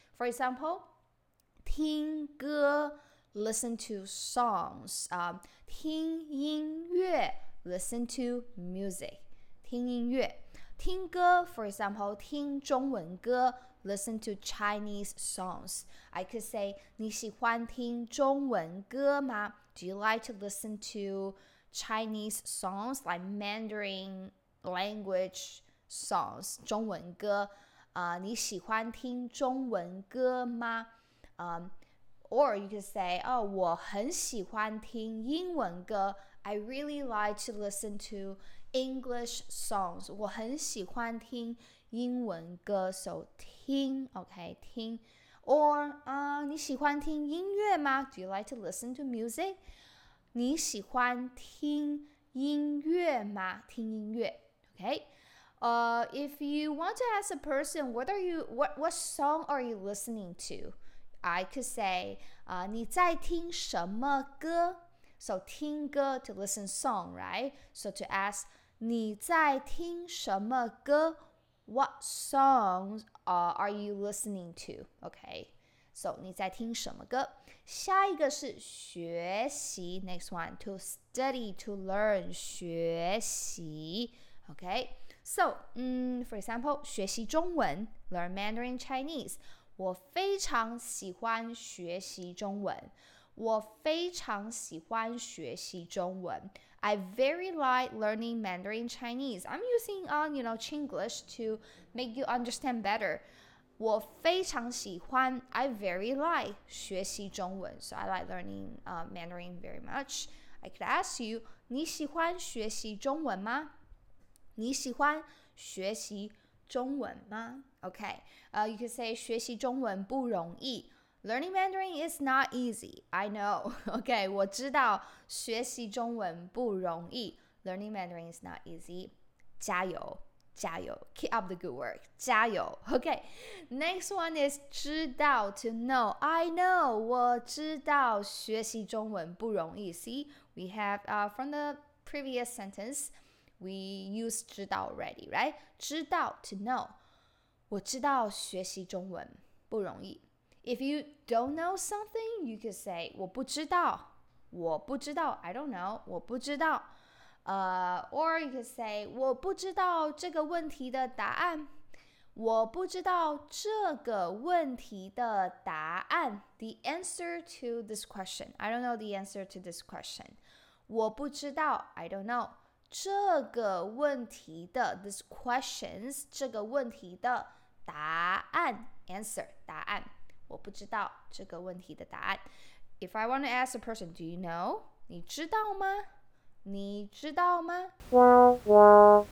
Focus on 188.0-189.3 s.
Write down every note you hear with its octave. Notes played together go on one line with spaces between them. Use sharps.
B3
G#3